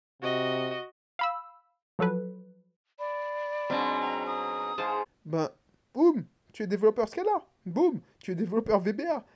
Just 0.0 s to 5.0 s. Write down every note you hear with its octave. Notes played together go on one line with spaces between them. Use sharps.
C3 F#4 D#5
F5 B5 E6
F3 F#3 A4 B4
D5 B5
G#2 B2 F#3 C4 D4
G5 A#5
A#5 D#6
G#2 G#4 C5 F5 A5